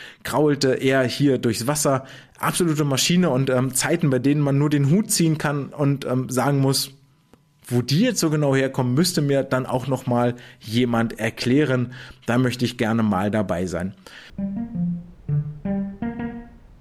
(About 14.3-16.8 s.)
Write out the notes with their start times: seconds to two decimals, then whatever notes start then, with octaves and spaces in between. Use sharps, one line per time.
14.38 G3
14.56 A#3
14.75 F3
15.29 D3
15.65 G3
16.02 A#3
16.19 A#3